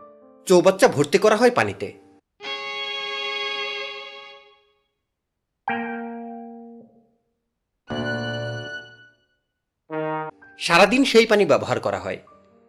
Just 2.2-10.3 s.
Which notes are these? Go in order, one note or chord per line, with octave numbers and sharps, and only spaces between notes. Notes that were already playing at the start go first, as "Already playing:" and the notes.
G#4 C#5
A#3 G5
D2 A#2 A#3 D5 F#6
D#3